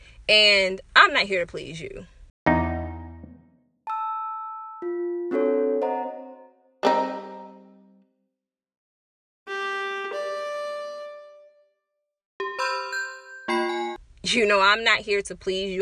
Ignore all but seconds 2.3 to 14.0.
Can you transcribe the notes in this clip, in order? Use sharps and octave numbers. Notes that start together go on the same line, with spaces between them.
E2 D#4
A5 E6
F4
C4 D4 F#4 A4 C#5
C4 C5 D#5 F#5 A#5
G3 C4 D#4
G4
D5
G4
C5 B5 C6 E6 G6
G6
A#3 F4 G5 B5 C7
G#5